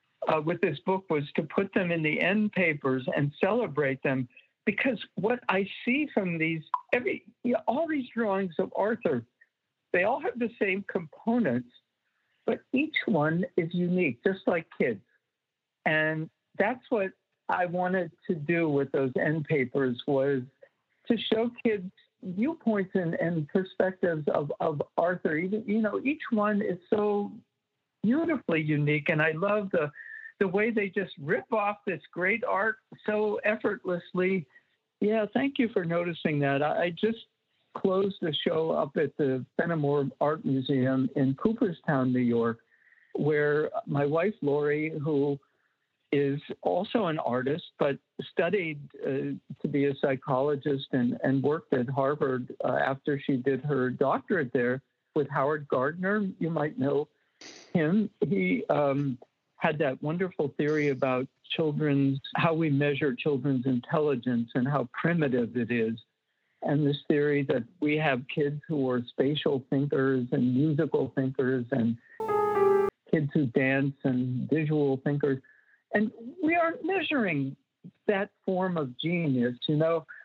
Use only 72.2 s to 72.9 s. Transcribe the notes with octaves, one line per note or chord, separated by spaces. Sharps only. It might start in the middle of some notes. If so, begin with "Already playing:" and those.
Already playing: A4
G#4
G4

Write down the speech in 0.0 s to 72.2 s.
uh, with this book was to put them in the end papers and celebrate them because what I see from these every all these drawings of Arthur, they all have the same components, but each one is unique, just like kids. And that's what I wanted to do with those end papers was to show kids viewpoints and, and perspectives of, of Arthur. Even you know, each one is so beautifully unique, and I love the the way they just rip off this great art so effortlessly. Yeah, thank you for noticing that. I, I just closed the show up at the Fenimore Art Museum in Cooperstown, New York, where my wife Laurie, who is also an artist, but studied uh, to be a psychologist and, and worked at Harvard uh, after she did her doctorate there with Howard Gardner. You might know him. He um, had that wonderful theory about children's, how we measure children's intelligence and how primitive it is. And this theory that we have kids who are spatial thinkers and musical thinkers and